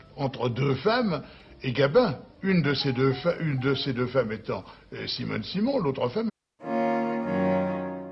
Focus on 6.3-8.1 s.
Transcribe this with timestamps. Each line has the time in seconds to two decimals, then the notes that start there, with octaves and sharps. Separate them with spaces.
6.61 D#3 A#3 C#4 F4
7.22 F#2 D#3 F#3 C#4 F4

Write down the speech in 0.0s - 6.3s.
entre deux femmes et Gabin. Une de ces deux, une de ces deux femmes étant euh, Simone Simon, l'autre femme